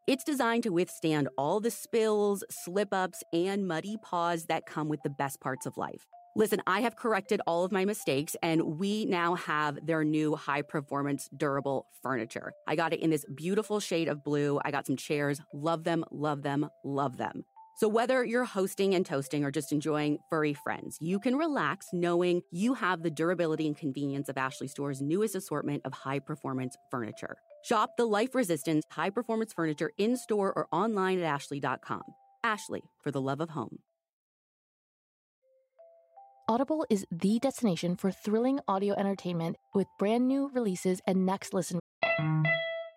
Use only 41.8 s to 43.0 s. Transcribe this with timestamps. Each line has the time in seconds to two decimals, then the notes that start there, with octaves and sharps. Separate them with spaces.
42.03 E5
42.18 D#3
42.45 E5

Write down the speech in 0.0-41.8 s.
It's designed to withstand all the spills, slip ups, and muddy paws that come with the best parts of life. Listen, I have corrected all of my mistakes and we now have their new high performance durable furniture. I got it in this beautiful shade of blue. I got some chairs. Love them, love them, love them. So whether you're hosting and toasting or just enjoying furry friends, you can relax knowing you have the durability and convenience of Ashley Store's newest assortment of high performance furniture. Shop the life resistant high performance furniture in store or online at ashley.com. Ashley, for the love of home. Audible is the destination for thrilling audio entertainment with brand new releases and next listen